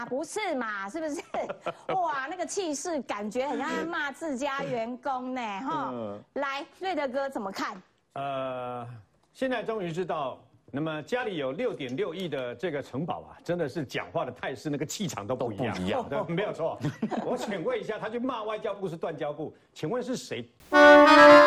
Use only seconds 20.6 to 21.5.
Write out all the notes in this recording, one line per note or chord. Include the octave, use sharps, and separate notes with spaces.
D4 F#4
D4 D#4
E4
F4